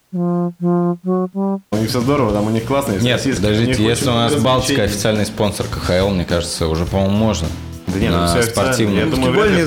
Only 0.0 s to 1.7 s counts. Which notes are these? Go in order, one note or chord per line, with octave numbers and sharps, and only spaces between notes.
F#3
F3
F3
F#3
G3